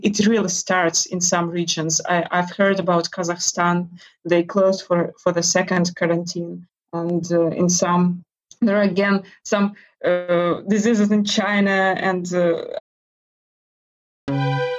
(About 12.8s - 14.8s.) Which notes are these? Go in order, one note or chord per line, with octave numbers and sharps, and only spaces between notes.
C#3 B4 G5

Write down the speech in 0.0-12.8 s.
it really starts in some regions I, have heard about kazakhstan they closed for, for the second quarantine and uh, in some there are again some uh, diseases in China, and uh,